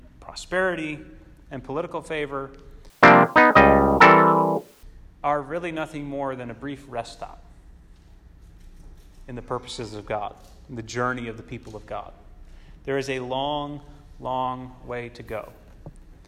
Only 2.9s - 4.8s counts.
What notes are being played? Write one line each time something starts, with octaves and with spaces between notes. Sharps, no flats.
C3 F3 G3 A#3 C4 D4
B3 D#4
C#2 G3 D#5
E3 G3 C4 A4 A#4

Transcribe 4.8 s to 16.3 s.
are really nothing more than a brief rest stop in the purposes of God, in the journey of the people of God. There is a long, long way to go.